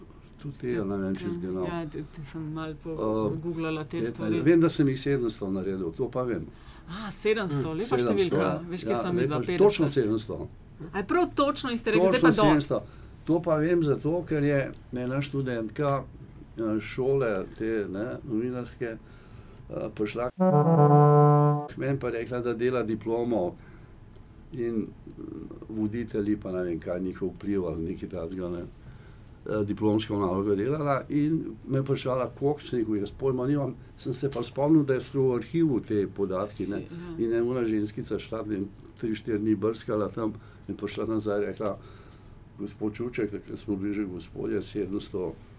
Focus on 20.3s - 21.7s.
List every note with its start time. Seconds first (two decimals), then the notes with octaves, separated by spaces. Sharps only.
20.40 F#3
20.51 D3
20.64 E3
20.76 D3
20.88 D3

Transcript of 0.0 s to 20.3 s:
tudi tega ne vem, če zgledam. Ja, te, te sem malo Uh, pogooglala te stvari. Vem, da sem jih 700 naredil, to pa vem. A, 700, Mm, lepa 700, številka. ja. Veš, kje Ja, sem videla? lepa- Točno 700. A je prav točno in ste rekli, zdaj pa Točno dosti. 700. To pa vem zato, ker je ena študentka eh, šole, te ne, novinarske, eh, prišla